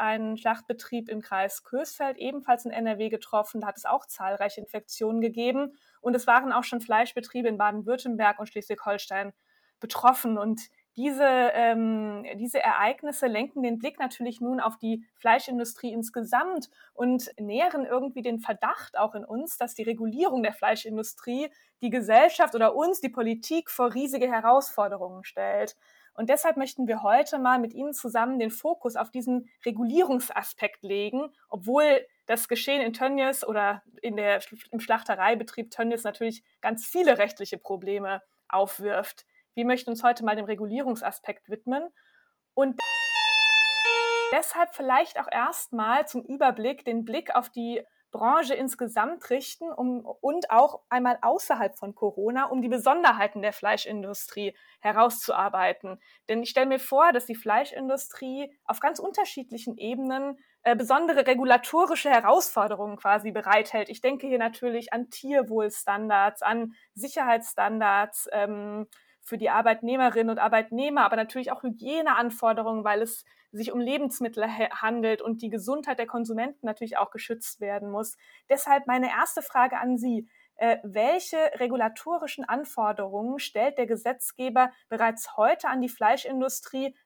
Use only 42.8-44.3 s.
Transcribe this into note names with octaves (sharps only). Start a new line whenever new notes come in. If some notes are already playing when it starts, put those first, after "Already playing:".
Already playing: A#5
A5
A#4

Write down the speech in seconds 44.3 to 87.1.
deshalb vielleicht auch erstmal zum Überblick den Blick auf die Branche insgesamt richten um, und auch einmal außerhalb von Corona, um die Besonderheiten der Fleischindustrie herauszuarbeiten. Denn ich stelle mir vor, dass die Fleischindustrie auf ganz unterschiedlichen Ebenen äh, besondere regulatorische Herausforderungen quasi bereithält. Ich denke hier natürlich an Tierwohlstandards, an Sicherheitsstandards, ähm, für die Arbeitnehmerinnen und Arbeitnehmer, aber natürlich auch Hygieneanforderungen, weil es sich um Lebensmittel handelt und die Gesundheit der Konsumenten natürlich auch geschützt werden muss. Deshalb meine erste Frage an Sie. Äh, welche regulatorischen Anforderungen stellt der Gesetzgeber bereits heute an die Fleischindustrie